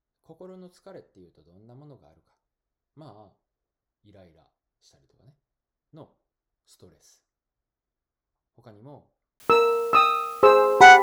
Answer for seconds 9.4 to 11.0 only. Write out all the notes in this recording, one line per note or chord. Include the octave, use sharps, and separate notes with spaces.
A#4 E6
G5 D#6 E6
G#4 C5 E6
G4 F#5 A5 B5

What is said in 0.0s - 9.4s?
心の疲れっていうとどんなものがあるか。まあ、イライラしたりとかね、のストレス。他にも